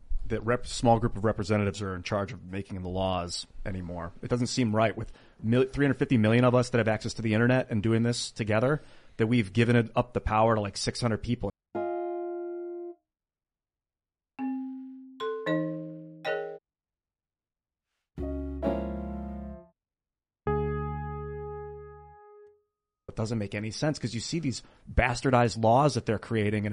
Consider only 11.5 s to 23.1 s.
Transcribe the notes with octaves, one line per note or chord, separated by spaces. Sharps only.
F4 D#5 G#5
C4
A4 C6
E3 D#4 D#5
G#4 A#4 C#5 D#5 G5
C#2 C#4 F#4 D#5
F3 G#3 A#3 C#4 E4 E5
D2 G#4